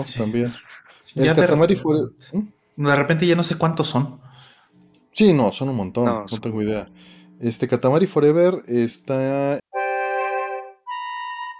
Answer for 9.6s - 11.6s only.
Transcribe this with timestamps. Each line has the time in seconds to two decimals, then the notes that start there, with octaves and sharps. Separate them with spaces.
9.73 G4 C5 D5 G5
10.88 A#5 B5